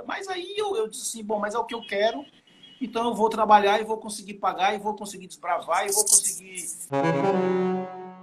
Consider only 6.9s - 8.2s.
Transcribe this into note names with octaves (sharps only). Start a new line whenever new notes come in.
C#3
E3
C#3
G3
F#3